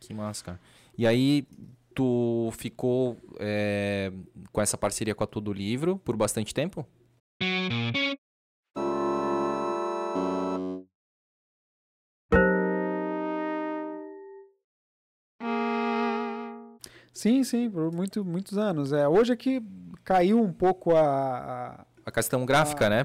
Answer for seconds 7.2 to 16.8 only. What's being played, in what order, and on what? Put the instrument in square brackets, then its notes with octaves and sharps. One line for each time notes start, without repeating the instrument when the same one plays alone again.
[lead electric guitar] F#3
A#2
C#4
[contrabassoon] C#2 [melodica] G3 A3 E6 [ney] F4
[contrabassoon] F#2
[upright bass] F#3 C4 [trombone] D#4 [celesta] G4 A5 A#6 [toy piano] A#4 C5
[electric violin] A#3 G#4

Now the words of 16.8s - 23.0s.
Sim, sim, por muito, muitos anos. É, hoje é que caiu um pouco a- a, A questão gráfica, né?